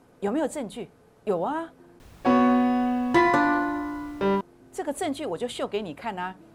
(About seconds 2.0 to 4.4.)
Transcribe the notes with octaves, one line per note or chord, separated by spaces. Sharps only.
B3 F#4 C#5
F4 B5 B6
D4
G3